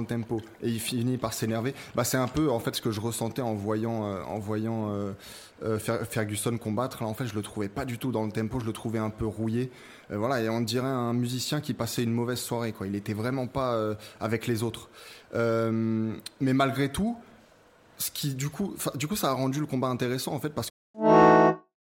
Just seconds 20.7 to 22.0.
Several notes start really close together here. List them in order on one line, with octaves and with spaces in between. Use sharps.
A3 D#4 E3 F#4